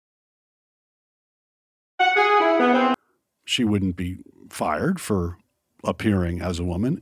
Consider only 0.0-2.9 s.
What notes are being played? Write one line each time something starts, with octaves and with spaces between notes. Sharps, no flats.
F#5
G#4
E4
B3
C4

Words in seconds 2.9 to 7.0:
she wouldn't be fired for appearing as a woman.